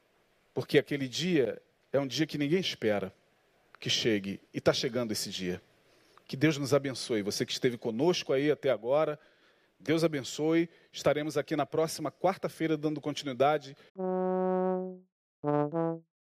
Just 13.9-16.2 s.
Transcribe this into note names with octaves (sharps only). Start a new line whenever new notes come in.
F#3
D3
E3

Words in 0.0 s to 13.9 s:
porque aquele dia é um dia que ninguém espera que chegue, e está chegando esse dia. Que Deus nos abençoe. Você que esteve conosco aí até agora, Deus abençoe. Estaremos aqui na próxima quarta-feira dando continuidade